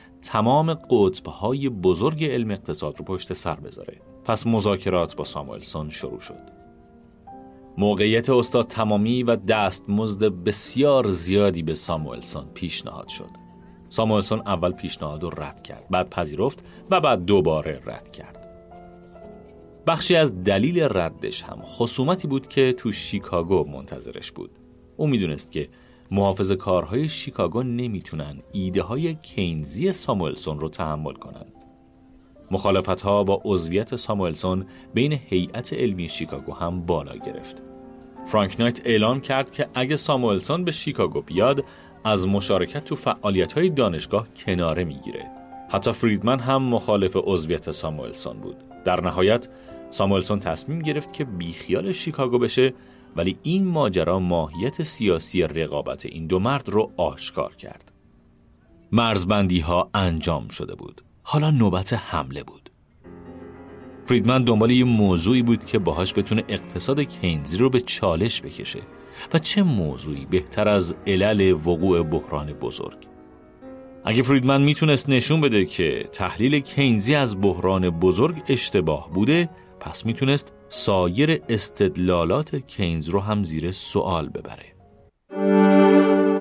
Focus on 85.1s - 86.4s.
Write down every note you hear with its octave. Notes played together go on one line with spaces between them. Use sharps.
G3 D4 A4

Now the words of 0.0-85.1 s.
تمام قطبهای بزرگ علم اقتصاد رو پشت سر بذاره. پس مذاکرات با ساموئلسون شروع شد. موقعیت استاد تمامی و دستمزد بسیار زیادی به ساموئلسون پیشنهاد شد. ساموئلسون اول پیشنهاد رو رد کرد، بعد پذیرفت و بعد دوباره رد کرد. بخشی از دلیل ردش هم خصومتی بود که تو شیکاگو منتظرش بود. او می‌دونست که محافظ کارهای شیکاگو نمی‌تونن ایده های کینزی ساموئلسون رو تحمل کنن. مخالفت ها با عضویت ساموئلسون بین هیئت علمی شیکاگو هم بالا گرفت. فرانک نایت اعلام کرد که اگه ساموئلسون به شیکاگو بیاد از مشارکت تو فعالیت های دانشگاه کناره می‌گیره. حتی فریدمن هم مخالف عضویت ساموئلسون بود. در نهایت ساموئلسون تصمیم گرفت که بیخیال شیکاگو بشه ولی این ماجرا ماهیت سیاسی رقابت این دو مرد رو آشکار کرد. مرزبندی ها انجام شده بود. حالا نوبت حمله بود. فریدمن دنبال یه موضوعی بود که باهاش بتونه اقتصاد کینزی رو به چالش بکشه و چه موضوعی بهتر از علل وقوع بحران بزرگ اگه فریدمن می‌تونست نشون بده که تحلیل کینزی از بحران بزرگ اشتباه بوده پس می‌تونست سایر استدلالات کینز رو هم زیر سوال ببره.